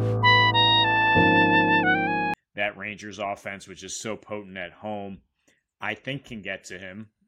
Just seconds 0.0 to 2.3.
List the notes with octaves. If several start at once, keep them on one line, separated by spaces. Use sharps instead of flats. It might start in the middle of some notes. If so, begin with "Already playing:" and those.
Already playing: A1 A2 E3 G3 B3
B5
A#5
A5
G#1 G#2 F3 A#3 C#4
F#5
G5
G#5